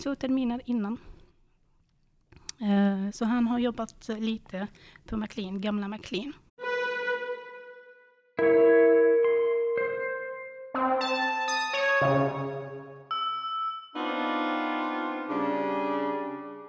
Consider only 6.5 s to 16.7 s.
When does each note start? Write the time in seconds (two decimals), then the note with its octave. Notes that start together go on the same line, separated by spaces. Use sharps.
6.63 B4
8.39 E4 A#4 C#5
9.24 C6
9.77 C5
10.74 C4
11.01 A5
11.48 D#6
11.73 C#5
12.01 C#3
13.11 E6
13.96 B3 C4 D4 D#4 F4
15.29 C#3 G3 D4